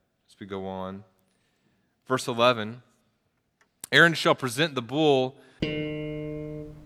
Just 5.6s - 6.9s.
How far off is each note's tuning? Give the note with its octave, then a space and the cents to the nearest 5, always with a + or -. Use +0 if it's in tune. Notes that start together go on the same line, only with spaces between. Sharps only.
D#3 -45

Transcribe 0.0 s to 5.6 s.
as we go on. Verse 11 Aaron shall present the bull